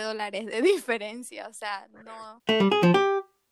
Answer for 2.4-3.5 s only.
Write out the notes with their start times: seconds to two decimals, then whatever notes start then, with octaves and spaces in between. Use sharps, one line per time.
2.49 A3
2.60 G3
2.72 G#4
2.83 F3
2.94 G4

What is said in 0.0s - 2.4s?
dólares de diferencia, o sea, no.